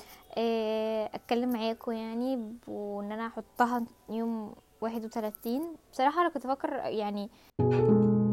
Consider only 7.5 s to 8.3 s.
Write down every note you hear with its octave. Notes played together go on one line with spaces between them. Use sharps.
B2 G#4
A4
G#3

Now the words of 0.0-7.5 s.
آه، أتكلم معاكم يعني وإن أنا أحطها يوم واحد وتلاتين. بصراحة أنا كنت أفكر يعني